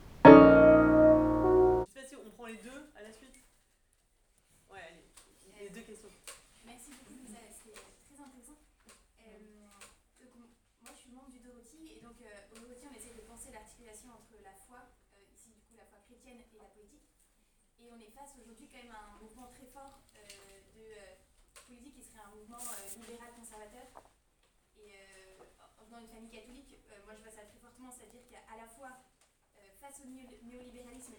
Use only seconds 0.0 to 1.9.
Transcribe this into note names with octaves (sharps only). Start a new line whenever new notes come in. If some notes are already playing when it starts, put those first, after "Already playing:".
A#1 C#4 D#4 A4 D5 D#5 A#5 F6
F#4